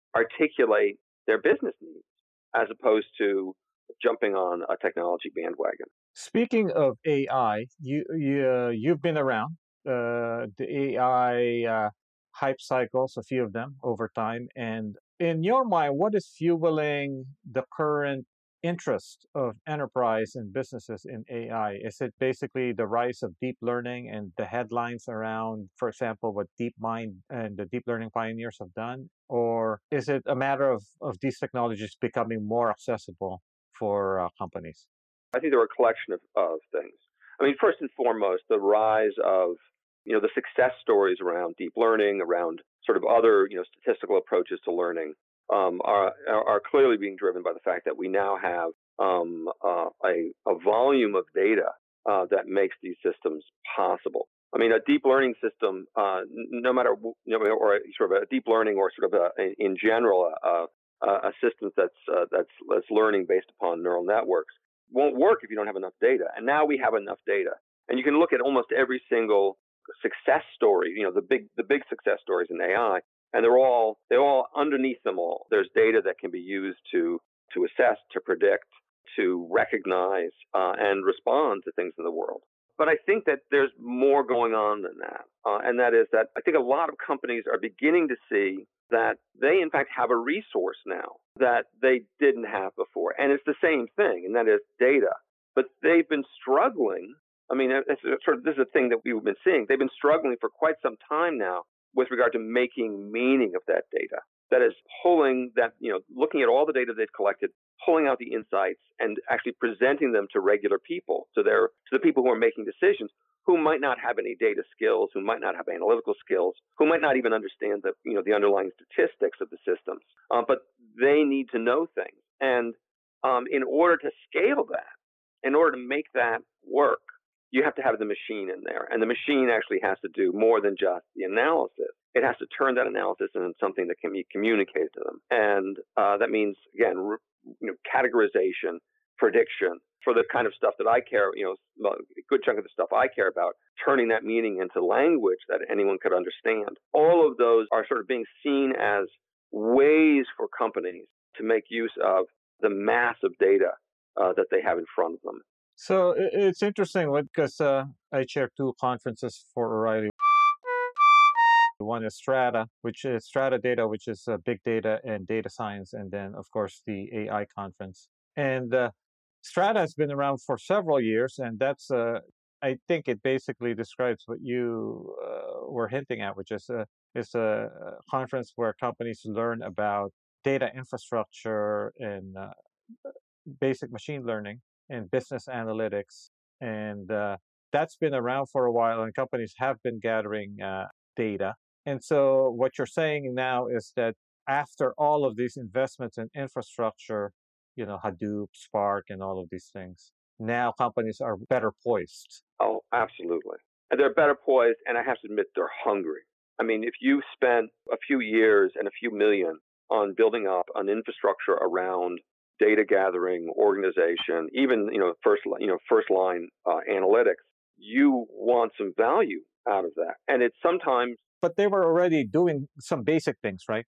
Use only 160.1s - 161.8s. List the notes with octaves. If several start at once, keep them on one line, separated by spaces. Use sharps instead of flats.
D6
B4
D6
A#5